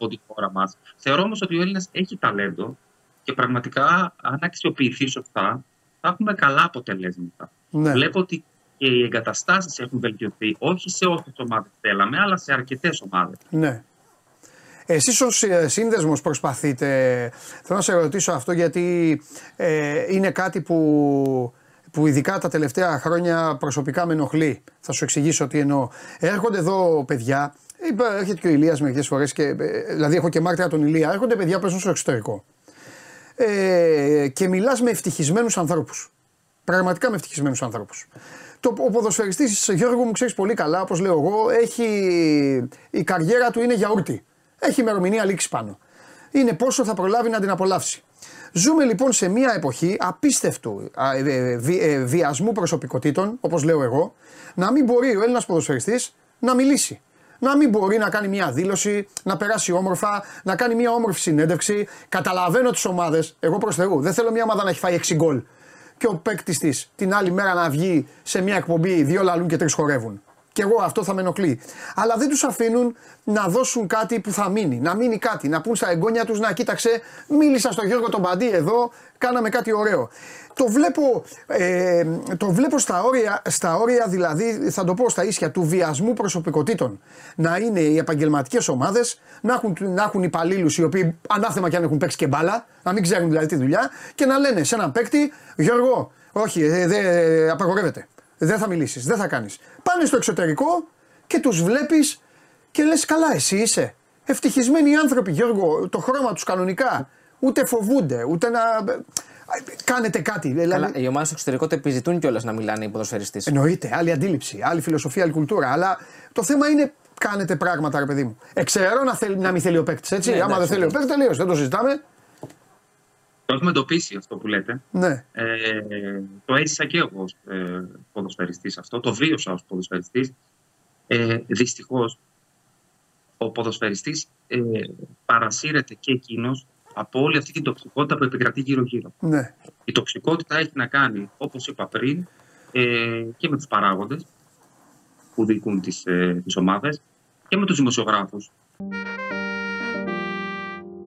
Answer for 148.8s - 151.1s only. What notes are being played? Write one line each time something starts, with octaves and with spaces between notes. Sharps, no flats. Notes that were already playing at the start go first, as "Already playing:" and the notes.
Already playing: G3
A#4
A#4
C5
G3 A#4
A#3
G3
F3 G4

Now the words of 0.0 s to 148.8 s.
Από τη χώρα μας. Θεωρώ όμως ότι ο Έλληνας έχει ταλέντο και πραγματικά, αν αξιοποιηθεί σωστά, θα έχουμε καλά αποτελέσματα. Ναι. Βλέπω ότι και οι εγκαταστάσεις έχουν βελτιωθεί, όχι σε όσε ομάδε θέλαμε, αλλά σε αρκετές ομάδες. Ναι. Εσείς ως ε, σύνδεσμος προσπαθείτε, θέλω να σε ρωτήσω αυτό γιατί ε, είναι κάτι που, που ειδικά τα τελευταία χρόνια προσωπικά με ενοχλεί. Θα σου εξηγήσω τι εννοώ. Έρχονται εδώ παιδιά, έρχεται και ο Ηλίας μερικές φορές, και, ε, δηλαδή έχω και μάρτυρα τον Ηλία, έρχονται παιδιά που παίζουν στο εξωτερικό. Ε, και μιλάς με ευτυχισμένους ανθρώπους. Πραγματικά με ευτυχισμένους ανθρώπους. Το, ο ποδοσφαιριστής Γιώργο μου ξέρεις πολύ καλά, όπως λέω εγώ, έχει, η καριέρα του είναι γιαούρτι. Έχει ημερομηνία λήξη πάνω. Είναι πόσο θα προλάβει να την απολαύσει. Ζούμε λοιπόν σε μια εποχή απίστευτου ε, ε, ε, βιασμού προσωπικότητων, όπως λέω εγώ, να μην μπορεί ο Έλληνας ποδοσφαιριστής να μιλήσει. Να μην μπορεί να κάνει μια δήλωση, να περάσει όμορφα, να κάνει μια όμορφη συνέντευξη. Καταλαβαίνω τις ομάδες. Εγώ προς Θεού δεν θέλω μια ομάδα να έχει φάει 6 γκολ και ο παίκτης της την άλλη μέρα να βγει σε μια εκπομπή, δύο λαλούν και τρεις χορεύουν. Και εγώ αυτό θα με ενοχλεί. Αλλά δεν τους αφήνουν να δώσουν κάτι που θα μείνει. Να μείνει κάτι. Να πούν στα εγγόνια τους να κοίταξε, μίλησα στον Γιώργο τον Παντή εδώ, κάναμε κάτι ωραίο. Το βλέπω, ε, το βλέπω στα, όρια, στα όρια, δηλαδή θα το πω στα ίσια του βιασμού προσωπικότητων. Να είναι οι επαγγελματικές ομάδες, να έχουν, να έχουν υπαλλήλους οι οποίοι ανάθεμα και αν έχουν παίξει και μπάλα, να μην ξέρουν δηλαδή τη δουλειά και να λένε σε έναν παίκτη, Γιώργο, όχι, ε, δεν ε, απαγορεύεται. Δεν θα μιλήσεις, δεν θα κάνεις. Πάνε στο εξωτερικό και τους βλέπεις και λες: Καλά, εσύ είσαι. Ευτυχισμένοι άνθρωποι, Γιώργο, το χρώμα τους κανονικά. Ούτε φοβούνται, ούτε να. Κάνετε κάτι. Δηλαδή... Καλά, οι ομάδες στο εξωτερικό το επιζητούν κιόλας να μιλάνε οι ποδοσφαιριστές. Εννοείται, άλλη αντίληψη, άλλη φιλοσοφία, άλλη κουλτούρα. Αλλά το θέμα είναι κάνετε πράγματα, ρε παιδί μου. Εξαιρώ να, θέλει, να μην θέλει ο παίκτης, έτσι. Ναι, Άμα δεν θέλει ο παίκτης, τελείω, δεν το συζητάμε. Το έχουμε εντοπίσει αυτό που λέτε. Ναι. Ε, το έζησα και εγώ ως ε, ποδοσφαιριστής αυτό, το βίωσα ως ποδοσφαιριστής. Ε, δυστυχώς, ο ποδοσφαιριστής ε, παρασύρεται και εκείνος από όλη αυτή την τοξικότητα που επικρατεί γύρω-γύρω. Ναι. Η τοξικότητα έχει να κάνει, όπως είπα πριν, ε, και με τους παράγοντες που διοικούν τις, ε, τις ομάδες και με τους δημοσιογράφους